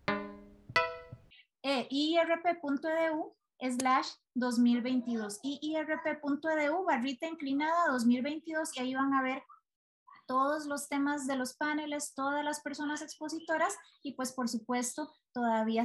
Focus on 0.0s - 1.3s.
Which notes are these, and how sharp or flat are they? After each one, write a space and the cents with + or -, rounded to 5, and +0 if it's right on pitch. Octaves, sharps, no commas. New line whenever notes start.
G#3 -30 D4 +5
B4 +0 E5 +0